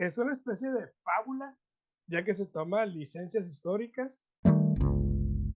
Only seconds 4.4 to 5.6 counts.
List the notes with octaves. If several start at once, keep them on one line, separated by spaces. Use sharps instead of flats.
D#3 F3 G3 A3
G1 C#2